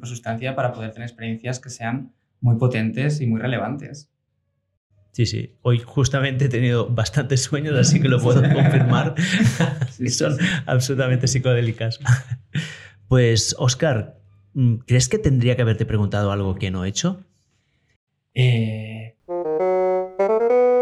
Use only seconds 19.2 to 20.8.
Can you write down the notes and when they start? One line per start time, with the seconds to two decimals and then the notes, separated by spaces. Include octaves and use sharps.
19.29 F3
19.45 D#3
19.59 F#3
20.19 G3
20.29 A3
20.40 A#3
20.50 B3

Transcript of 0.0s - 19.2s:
de sustancia para poder tener experiencias que sean muy potentes y muy relevantes. Sí, sí. Hoy justamente he tenido bastantes sueños, así que lo puedo confirmar. son absolutamente psicodélicas. Pues, Oscar, ¿crees que tendría que haberte preguntado algo que no he hecho? Eh,